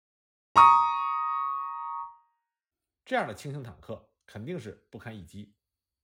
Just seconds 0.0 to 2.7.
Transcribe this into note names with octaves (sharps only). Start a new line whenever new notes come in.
A#5 C#6 D#6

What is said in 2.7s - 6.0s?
这样的轻型坦克肯定是不堪一击。